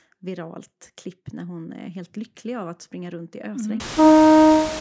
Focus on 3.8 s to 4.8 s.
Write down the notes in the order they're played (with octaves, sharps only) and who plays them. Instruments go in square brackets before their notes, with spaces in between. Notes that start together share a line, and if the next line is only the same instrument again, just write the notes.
[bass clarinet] D#4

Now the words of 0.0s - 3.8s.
viralt klipp när hon är helt lycklig av att springa runt i ösregn.